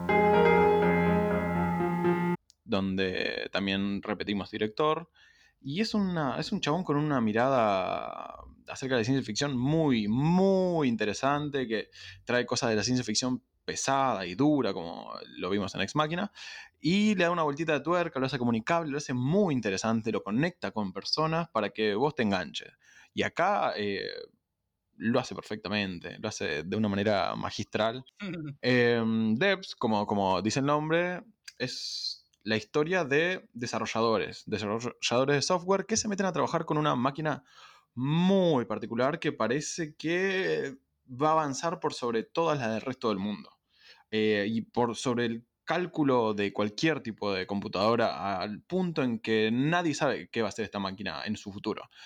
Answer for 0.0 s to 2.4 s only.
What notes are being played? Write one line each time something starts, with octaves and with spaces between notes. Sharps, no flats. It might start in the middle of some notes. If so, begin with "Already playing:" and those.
Already playing: F2
G#3 G#4
F2 A#4
G#4
F2
F2
G#3
F2
F3
F3
F3